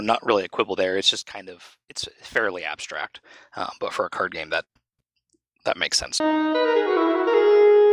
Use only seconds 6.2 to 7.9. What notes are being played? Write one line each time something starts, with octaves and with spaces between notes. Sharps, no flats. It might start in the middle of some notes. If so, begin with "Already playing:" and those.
Already playing: D#4
B4
A#4
G#4
F#4
E4
E4
F#4
A#4
G#4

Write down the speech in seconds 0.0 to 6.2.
not really a quibble there it's just kind of it's fairly abstract um, but for a card game that that makes sense